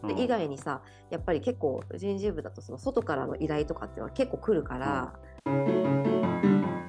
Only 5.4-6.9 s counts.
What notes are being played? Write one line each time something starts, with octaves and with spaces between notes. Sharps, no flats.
C#3
F#3 A3
C#3
F#3 A3
F2
D3 G3
F2